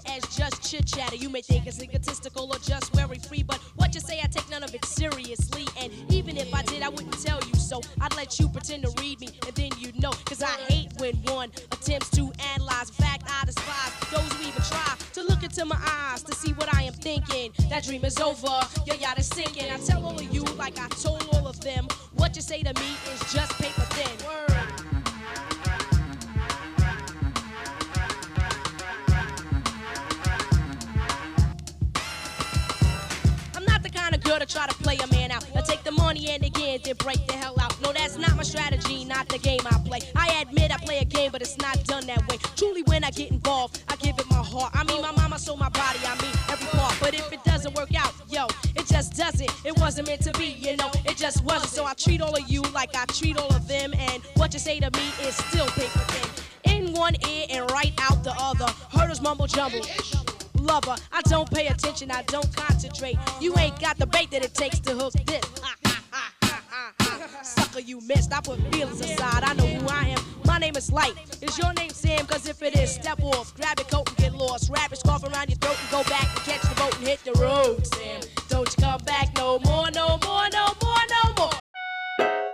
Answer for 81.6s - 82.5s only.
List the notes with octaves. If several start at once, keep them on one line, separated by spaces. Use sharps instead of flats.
F#5
D#4 G#4 C5 C#5 E5 F#5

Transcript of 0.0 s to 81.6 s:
as just chit chatter. You may think it's egotistical or just very free, but what you say, I take none of it seriously. And even if I did, I wouldn't tell you so. I'd let you pretend to read me, and then you'd know. Cause I hate when one attempts to analyze. In fact, I despise those who even try to look into my eyes to see what I am thinking. That dream is over, your yacht is sinking. I tell all of you, like I told all of them, what you say to me is just paper thin. Word. Girl to try to play a man out. I take the money and again, then break the hell out. No, that's not my strategy, not the game I play. I admit I play a game, but it's not done that way. Truly, when I get involved, I give it my heart. I mean, my mama sold my body, I mean, every part. But if it doesn't work out, yo, it just doesn't. It wasn't meant to be, you know, it just wasn't. So I treat all of you like I treat all of them, and what you say to me is still paper thin. In one ear and right out the other. Herders mumble jumble lover. I don't pay attention, I don't concentrate. You ain't got the bait that it takes to hook this. Sucker, you missed. I put feelings aside. I know who I am. My name is Lyte. Is your name Sam? Cause if it is, step off. Grab your coat and get lost. Wrap your scarf around your throat and go back and catch the boat and hit the road, Sam. Don't you come back no more, no more, no more, no more.